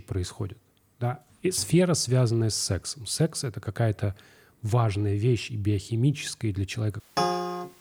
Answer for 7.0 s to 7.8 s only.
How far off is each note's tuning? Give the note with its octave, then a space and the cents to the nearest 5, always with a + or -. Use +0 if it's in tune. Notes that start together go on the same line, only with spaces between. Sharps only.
F3 +30 G#4 -25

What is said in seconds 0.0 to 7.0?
происходят. Да? И сфера, связанная с сексом. Секс— это какая-то важная вещь и биохимическая и для человека